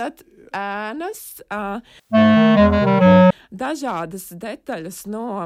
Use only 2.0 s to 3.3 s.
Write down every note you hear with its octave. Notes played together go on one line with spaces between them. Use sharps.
G#2 A3
D#3
E2 G#3
G#3
C3 D#3
G3
G2 F#3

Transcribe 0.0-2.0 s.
tātad ēnas, ā,